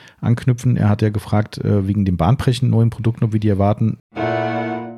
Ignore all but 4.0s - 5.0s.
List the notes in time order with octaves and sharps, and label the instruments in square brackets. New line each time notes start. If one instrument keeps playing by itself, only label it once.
[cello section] A#2 [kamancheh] A3 F#5 [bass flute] E4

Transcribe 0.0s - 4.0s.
anknüpfen. Er hat ja gefragt, äh, wegen dem Bahnbrechen neuen Produkten, ob wir die erwarten.